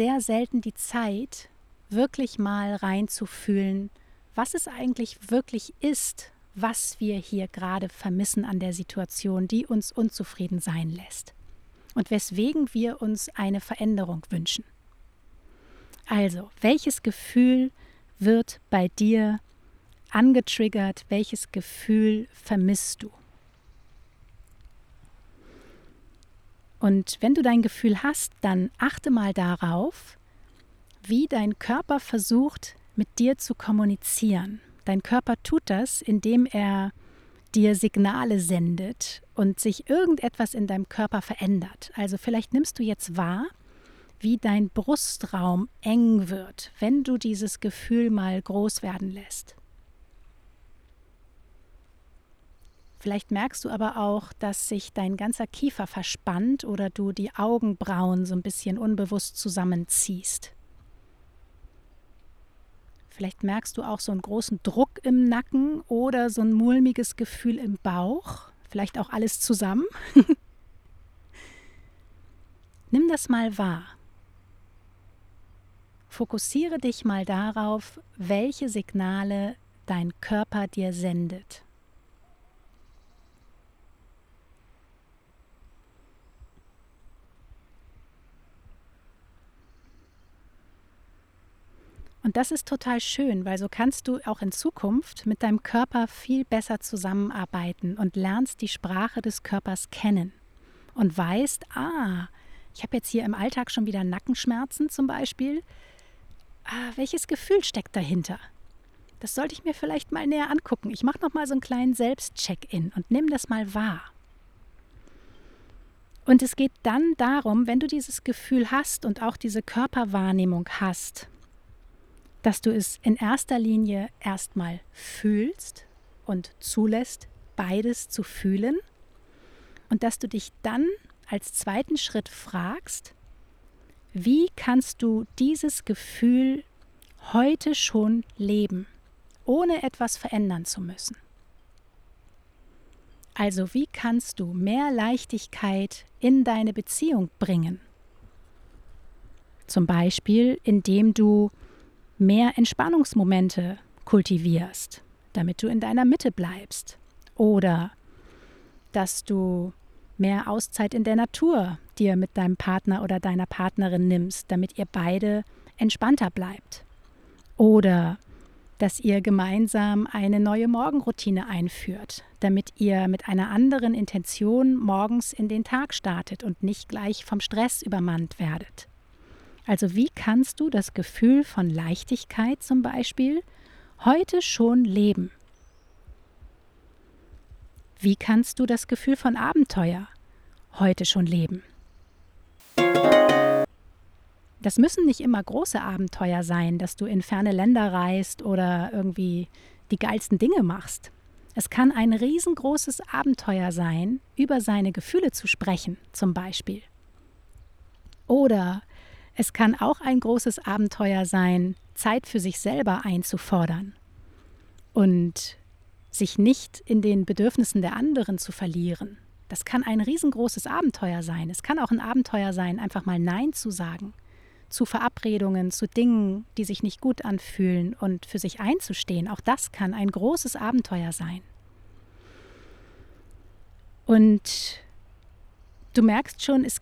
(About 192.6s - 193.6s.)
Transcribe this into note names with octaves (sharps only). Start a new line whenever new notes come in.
F3 C#5 F5
C#5 F5
G#3 C4 D#4
D#5 F#5
C#3 D#5 F#5